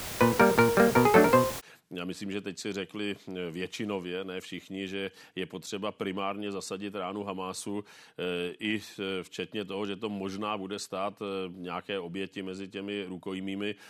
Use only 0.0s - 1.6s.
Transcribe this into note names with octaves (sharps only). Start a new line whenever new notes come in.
A#2 B4
G3 A#3 A#4
A#2 A#4
G3 A#3
B2 A#4
G#4
F#3 A3 D4 A4
A#4
B2 C5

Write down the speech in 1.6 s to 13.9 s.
Já myslím, že teď si řekli většinově, ne všichni, že je potřeba primárně zasadit ránu Hamásu i včetně toho, že to možná bude stát nějaké oběti mezi těmi rukojmími,